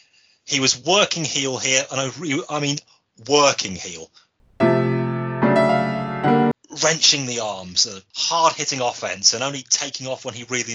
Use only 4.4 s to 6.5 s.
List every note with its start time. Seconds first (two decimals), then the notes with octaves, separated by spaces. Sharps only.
4.60 C3 F3 A3 E5
5.42 C#3 F#3 A3 D4
5.56 E5
5.69 F5
6.24 D3 G3 A#3 F#5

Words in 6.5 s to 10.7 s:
wrenching the arms, uh, a hard hitting offense, and only taking off when he really